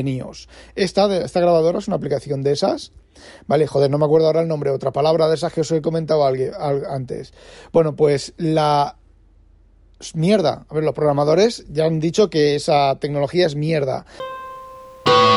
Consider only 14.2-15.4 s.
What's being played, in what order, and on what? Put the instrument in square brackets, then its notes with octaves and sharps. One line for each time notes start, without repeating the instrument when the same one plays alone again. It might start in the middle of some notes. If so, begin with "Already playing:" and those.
Already playing: [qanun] C5
[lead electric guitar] A2 [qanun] B4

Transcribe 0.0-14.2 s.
en iOS. Esta, esta grabadora es una aplicación de esas. Vale, joder, no me acuerdo ahora el nombre, otra palabra de esas que os he comentado antes. Bueno, pues la mierda. A ver, los programadores ya han dicho que esa tecnología es mierda.